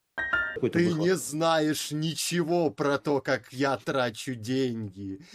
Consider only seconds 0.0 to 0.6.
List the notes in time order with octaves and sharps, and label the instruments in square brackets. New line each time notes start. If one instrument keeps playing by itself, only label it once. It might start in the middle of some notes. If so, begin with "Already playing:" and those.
[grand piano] G6 A#6
F6 A6